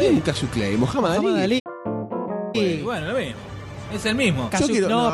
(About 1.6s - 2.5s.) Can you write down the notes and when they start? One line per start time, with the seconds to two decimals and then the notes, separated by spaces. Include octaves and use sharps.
1.66 F4 B4 D5 F5
1.85 A2 F3 A3 D4 F4
2.10 F3 F#3 A3 B3 E4 F4
2.28 F#3 G#3 D#5 G#5